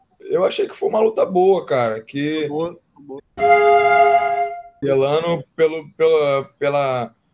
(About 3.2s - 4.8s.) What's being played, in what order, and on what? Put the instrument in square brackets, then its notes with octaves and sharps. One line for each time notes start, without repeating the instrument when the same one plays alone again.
[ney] G#4 [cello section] F5